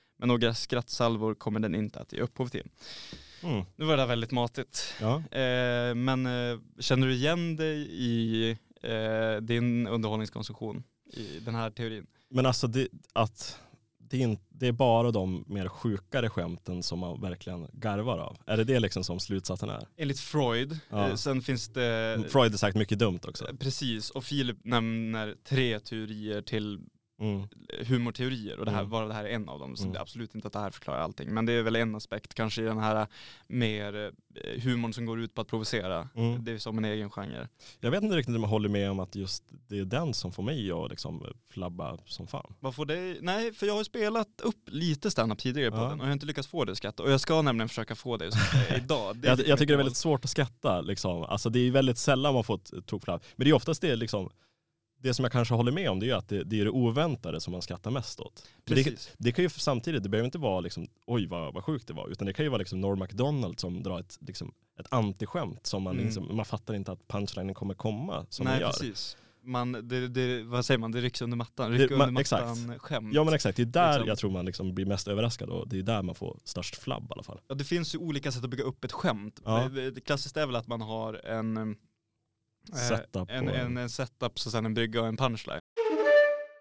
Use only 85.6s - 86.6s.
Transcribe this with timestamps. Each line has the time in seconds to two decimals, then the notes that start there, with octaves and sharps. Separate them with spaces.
85.77 A#4
85.84 A4
85.91 D#4
85.97 A4
86.04 D5